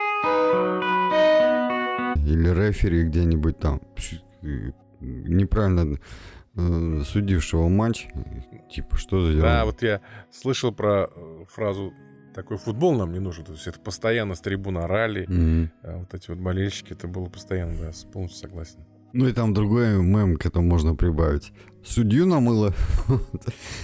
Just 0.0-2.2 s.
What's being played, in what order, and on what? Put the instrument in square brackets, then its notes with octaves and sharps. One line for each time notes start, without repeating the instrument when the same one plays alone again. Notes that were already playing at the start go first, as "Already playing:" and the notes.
Already playing: [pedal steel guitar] G#4
[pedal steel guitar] D#4 [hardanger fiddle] B4
[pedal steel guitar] F#3
B4
[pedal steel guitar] D#4 [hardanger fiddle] D#5
[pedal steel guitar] B3
F#4
B3